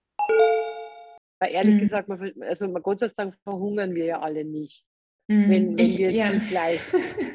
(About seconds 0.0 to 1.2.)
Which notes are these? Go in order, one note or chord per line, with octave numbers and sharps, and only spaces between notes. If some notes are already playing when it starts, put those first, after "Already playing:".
G#5
A4
F5